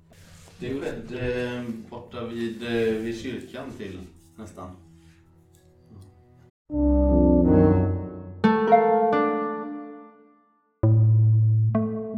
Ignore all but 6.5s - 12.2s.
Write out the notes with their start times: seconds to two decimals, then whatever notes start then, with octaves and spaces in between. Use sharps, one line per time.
6.73 C2 D4
7.11 F2
7.45 F#2 D#3 F#3
8.44 A3
8.67 A#4 F5
9.12 D4
10.83 A2
11.75 A3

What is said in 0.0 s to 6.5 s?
Det skedde eh, borta vid, eh, vid kyrkan till nästan.